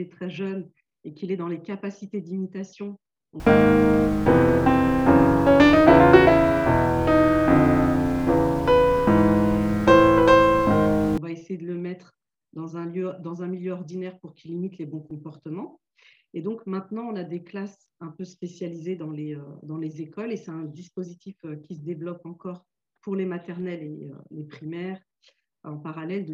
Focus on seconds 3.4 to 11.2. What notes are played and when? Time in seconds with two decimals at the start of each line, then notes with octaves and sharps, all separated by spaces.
3.46 G#2 D#3 A#3
4.26 F2 C3 E3 B3
4.66 C4
5.06 F#2 C#3 E3
5.46 C#4
5.60 D4
5.73 D#4
5.87 E2 C#3 E3 E4
6.00 F4
6.13 F#4
6.27 E4
6.66 E2 B2
7.07 D#4
7.48 F2 D3
8.27 E2 C#3 E3
8.68 B4
9.07 G#2 E3
9.87 A2 E3 C5
10.18 B4
10.28 C5
10.67 G#2 D#3